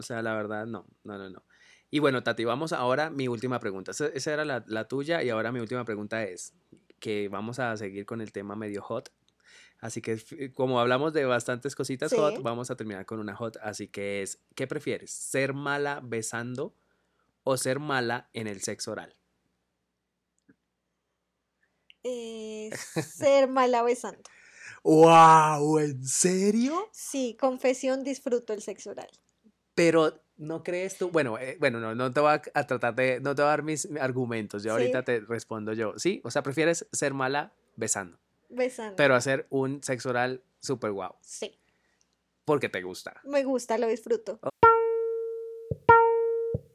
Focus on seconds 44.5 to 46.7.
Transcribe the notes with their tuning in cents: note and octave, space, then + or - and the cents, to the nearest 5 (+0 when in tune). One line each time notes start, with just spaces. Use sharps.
A#4 -40
A#4 -25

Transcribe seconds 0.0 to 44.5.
O sea, la verdad, no, no, no, no. Y bueno, Tati, vamos ahora mi última pregunta. Esa, esa era la, la tuya y ahora mi última pregunta es que vamos a seguir con el tema medio hot. Así que f- como hablamos de bastantes cositas Sí. hot, vamos a terminar con una hot. Así que es, ¿qué prefieres? ¿Ser mala besando o ser mala en el sexo oral? Eh, ser mala besando. ¡Wow! ¿En serio? Sí, confesión, disfruto el sexo oral. Pero ¿no crees tú? Bueno, eh, bueno, no, no te voy a, a tratar de, no te voy a dar mis argumentos. Yo Sí. ahorita te respondo yo. Sí, o sea, prefieres ser mala besando, Besando. pero hacer un sexo oral súper guau, sí. porque te gusta. Me gusta, lo disfruto.